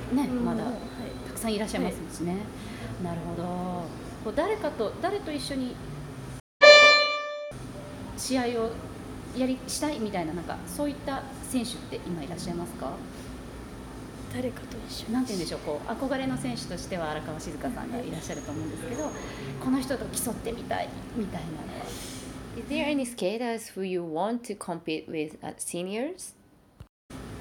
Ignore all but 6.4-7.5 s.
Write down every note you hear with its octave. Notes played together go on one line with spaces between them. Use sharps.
D5